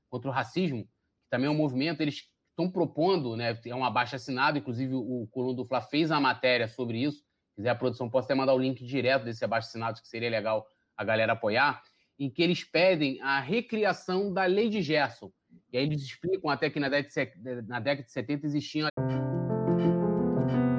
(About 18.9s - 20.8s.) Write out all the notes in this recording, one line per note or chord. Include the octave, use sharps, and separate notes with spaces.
C3
D4
F3
A3
F3
F3
G#3
B3
C3
B3